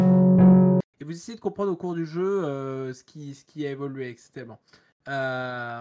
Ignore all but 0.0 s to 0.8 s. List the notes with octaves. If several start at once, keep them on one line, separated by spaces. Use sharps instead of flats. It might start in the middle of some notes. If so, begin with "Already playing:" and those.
Already playing: C#3 F#3 F#4
C#3 F#3